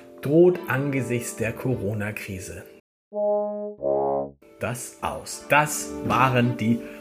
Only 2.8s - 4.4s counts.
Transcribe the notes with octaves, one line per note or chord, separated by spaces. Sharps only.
G#3
C#2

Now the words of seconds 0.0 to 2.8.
droht angesichts der Corona-Krise